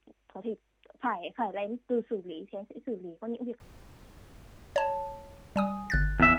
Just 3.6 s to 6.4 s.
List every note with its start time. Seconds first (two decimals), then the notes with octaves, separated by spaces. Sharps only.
4.76 C#5 A5
5.56 G3 G#5 D#6
5.90 G1 F#6 A6
6.20 E2 E5